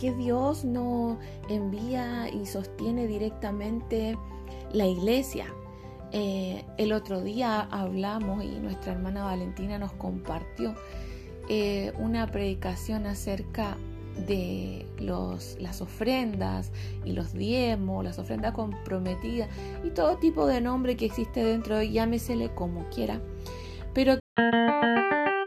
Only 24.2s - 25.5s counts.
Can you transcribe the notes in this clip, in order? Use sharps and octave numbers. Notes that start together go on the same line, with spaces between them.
A#3
A#3
D4
A#3
G4
D4
G4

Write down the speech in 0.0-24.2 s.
qué Dios no envía y sostiene directamente la iglesia? Eh, el otro día hablamos y nuestra hermana Valentina nos compartió eh, una predicación acerca de los, las ofrendas y los diezmos, las ofrendas comprometidas y todo tipo de nombre que existe dentro de llámesele como quiera, pero